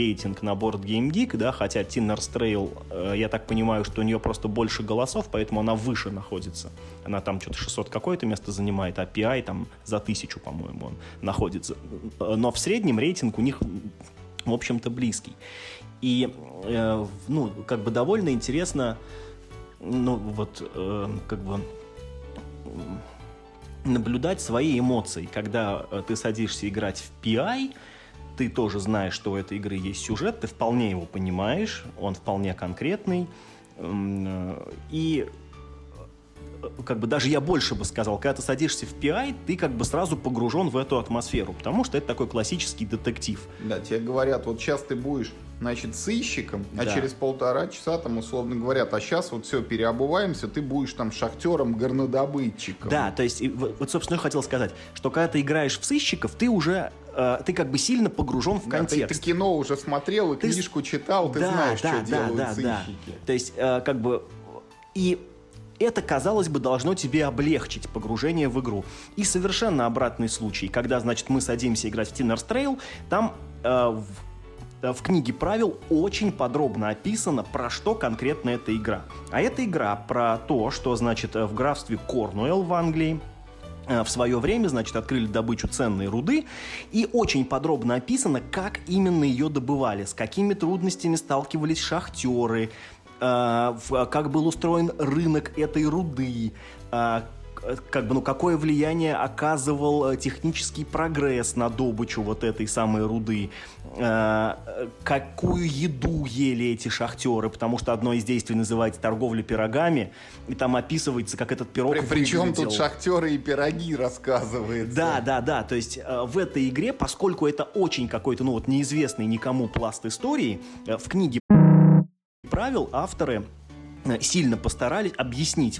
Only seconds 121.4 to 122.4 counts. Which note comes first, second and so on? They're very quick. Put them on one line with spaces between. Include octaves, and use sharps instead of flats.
G#3 D#3 F#3